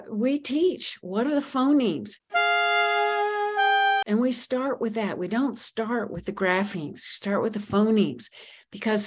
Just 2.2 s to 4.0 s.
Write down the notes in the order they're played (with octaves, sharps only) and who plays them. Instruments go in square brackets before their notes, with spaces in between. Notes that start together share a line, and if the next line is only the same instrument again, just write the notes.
[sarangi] G#4 [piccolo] F5
[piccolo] G5